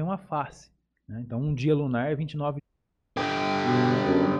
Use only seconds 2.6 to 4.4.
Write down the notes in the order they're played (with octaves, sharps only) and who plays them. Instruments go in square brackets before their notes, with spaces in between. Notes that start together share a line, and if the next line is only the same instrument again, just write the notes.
[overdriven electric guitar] D3 G4
[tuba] B2
F#2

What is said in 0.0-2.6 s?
uma face. né? Então, um dia lunar é 29